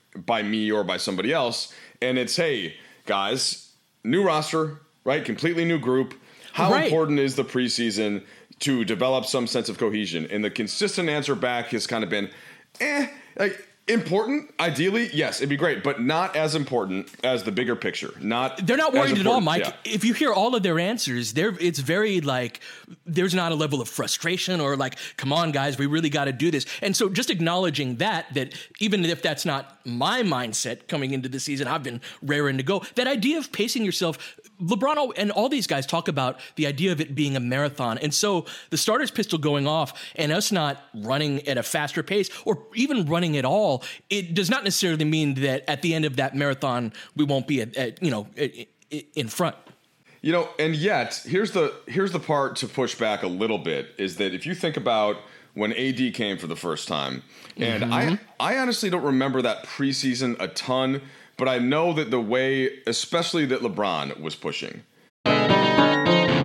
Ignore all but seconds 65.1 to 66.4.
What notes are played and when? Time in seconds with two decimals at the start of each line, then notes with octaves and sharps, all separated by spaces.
65.26 B2 D3 G#4 D#5 E5
65.50 G3 D#4
65.64 D#4
65.77 D3 B3 C#4
66.06 F3 D#4
66.28 E2 C#3